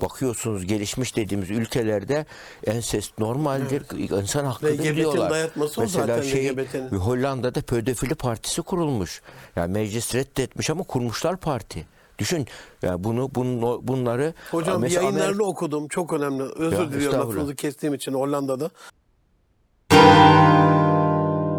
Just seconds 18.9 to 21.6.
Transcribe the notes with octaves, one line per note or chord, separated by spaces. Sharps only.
G2 D#3 F4 B4